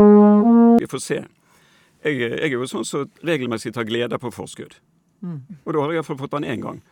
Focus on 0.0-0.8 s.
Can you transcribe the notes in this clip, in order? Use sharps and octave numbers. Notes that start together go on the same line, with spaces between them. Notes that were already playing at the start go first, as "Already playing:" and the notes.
Already playing: G#3
A#3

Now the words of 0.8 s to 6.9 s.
Vi får se. Jeg, jeg er jo sånn som så regelmessig tar gleder på forskudd. Mm. Og da har jeg iallfall fått den én gang.